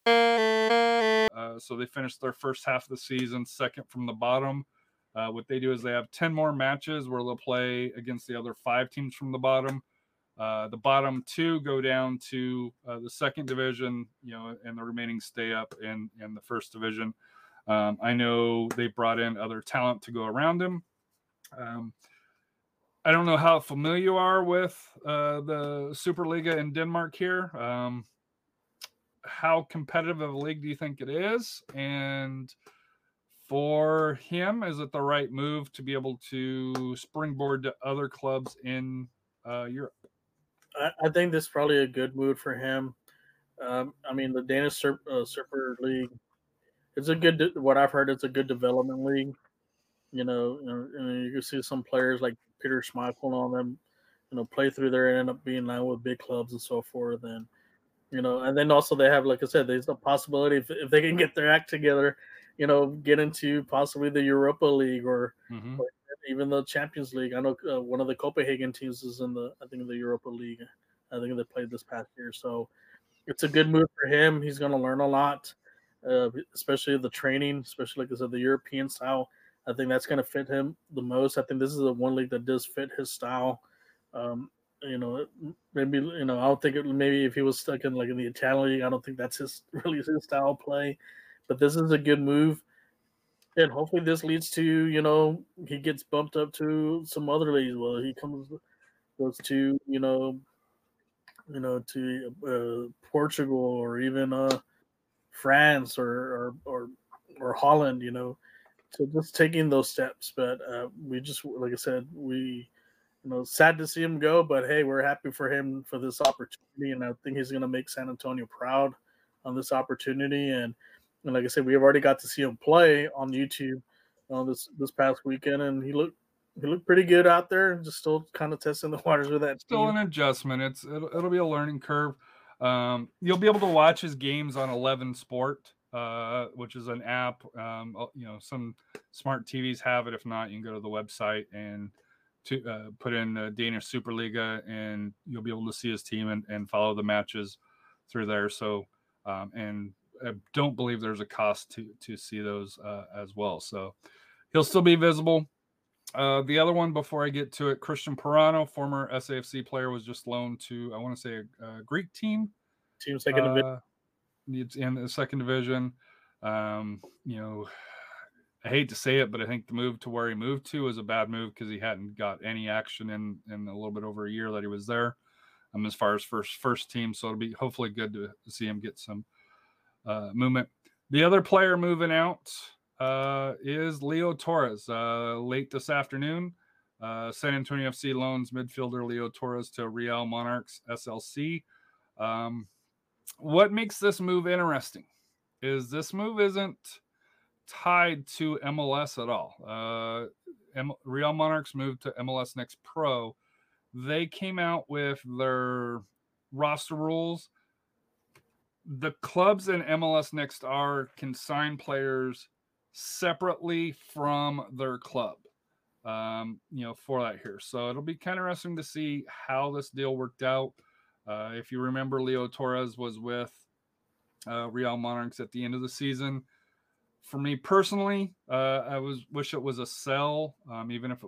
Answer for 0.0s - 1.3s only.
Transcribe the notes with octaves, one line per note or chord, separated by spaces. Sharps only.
A#3
A3
A#3
A3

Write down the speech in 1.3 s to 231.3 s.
Uh, so they finished their first half of the season second from the bottom. What they do is they have 10 more matches where they'll play against the other five teams from the bottom. Uh, the bottom two go down to uh, the second division, you know, and the remaining stay up in, in the first division. Um, I know they brought in other talent to go around them. Um, I don't know how familiar you are with uh, the Superliga in Denmark here. Um, how competitive of a league do you think it is? And for him, is it the right move to be able to springboard to other clubs in uh, Europe? I, I think this is probably a good move for him. Um, I mean, the Danish Sur- uh, Super League, it's a good. de- What I've heard, it's a good development league. You know, you, know, and you can see some players like Peter Schmeichel and all them, you know, play through there and end up being now with big clubs and so forth. And you know, and then also they have, like I said, there's a possibility if, if they can get their act together, you know, get into possibly the Europa League or Mhm. even the Champions League. I know uh, one of the Copenhagen teams is in the, I think, the Europa League. I think they played this past year, so it's a good move for him. He's going to learn a lot, uh, especially the training, especially like I said, the European style. I think that's going to fit him the most. I think this is the one league that does fit his style. Um, you know, maybe you know, I don't think it. Maybe if he was stuck in like in the Italian league, I don't think that's his really his style play. but this is a good move, and hopefully this leads to you know he gets bumped up to some other leagues. Well, he comes goes to you know you know to uh, Portugal or even uh, France or, or or or Holland. You know, so just taking those steps. But uh, we just like I said, we you know sad to see him go, but hey, we're happy for him for this opportunity, and I think he's going to make San Antonio proud on this opportunity. And and like I said, we have already got to see him play on YouTube uh, this this past weekend, and he looked he looked pretty good out there. Just still kind of testing the waters with that. Still team. an adjustment. It's it'll, it'll be a learning curve. Um, you'll be able to watch his games on Eleven Sport, uh, which is an app. Um, uh, you know, some smart TVs have it. If not, you can go to the website and to uh, put in the Danish Superliga, and you'll be able to see his team and, and follow the matches through there. So, um, and I don't believe there's a cost to to see those uh, as well. So, he'll still be visible. Uh, the other one, before I get to it, Cristian Parano, former SAFC player, was just loaned to I want to say a, a Greek team. Team second division. Uh, it's in the second division. Um, you know, I hate to say it, but I think the move to where he moved to was a bad move because he hadn't got any action in in a little bit over a year that he was there. Um, as far as first first team, so it'll be hopefully good to see him get some uh, movement. The other player moving out uh, is Leo Torres. Uh, late this afternoon, uh, San Antonio FC loans midfielder Leo Torres to Real Monarchs SLC. Um, what makes this move interesting is this move isn't tied to MLS at all. Uh, M- Real Monarchs moved to MLS Next Pro. They came out with their roster rules. The clubs in MLS Next R can sign players separately from their club. Um, you know, for that here. So it'll be kind of interesting to see how this deal worked out. Uh, if you remember, Leo Torres was with uh, Real Monarchs at the end of the season. For me personally, uh, I was wish it was a sell, um, even if it